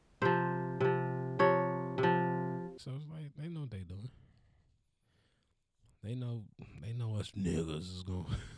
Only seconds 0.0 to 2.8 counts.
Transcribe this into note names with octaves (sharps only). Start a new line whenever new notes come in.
C3 F3 C5
C3 F3
C3 F3 C#5
C3
F3